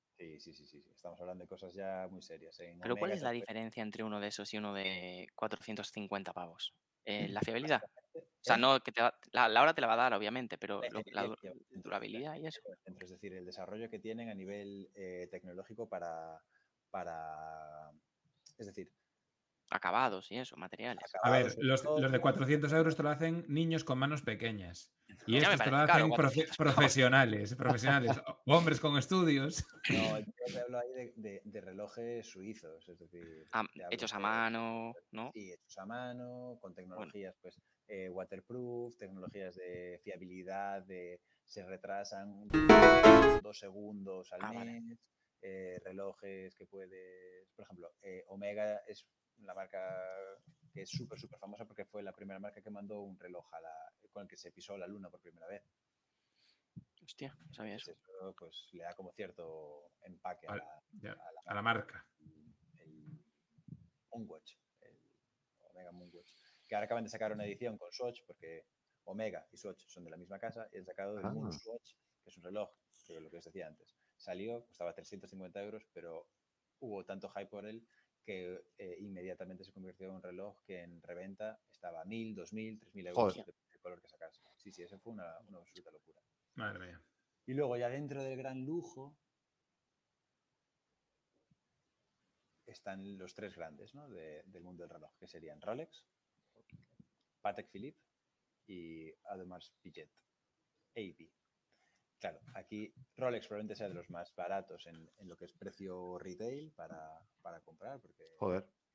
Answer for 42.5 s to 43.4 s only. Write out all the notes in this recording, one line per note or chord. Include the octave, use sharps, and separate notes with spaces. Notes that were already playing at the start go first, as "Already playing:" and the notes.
D#3
G#3 A3 E4 F#4 A#4
E4 F#4 B4
A2 C#4 F4 A4 E5
G#4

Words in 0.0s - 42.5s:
Sí, sí, sí, sí, sí. Estamos hablando de cosas ya muy serias. ¿eh? Pero ¿cuál es la diferencia entre uno de esos y uno de 450 pavos? Eh, la fiabilidad. O sea, no que te va- la, la hora te la va a dar, obviamente, pero lo- la du- durabilidad y eso. Es decir, el desarrollo que tienen a nivel eh, tecnológico para, para. Es decir, Acabados y eso, materiales. A ver, los, los de 400 euros te lo hacen niños con manos pequeñas. Y Ya estos te lo hacen profe- 400 pavos. profesionales, profesionales, hombres con estudios. No, yo te hablo ahí de, de- de relojes suizos, es decir. Ah, hechos a mano, ¿no? Sí, hechos a mano, con tecnologías pues eh, waterproof, tecnologías de fiabilidad, de se retrasan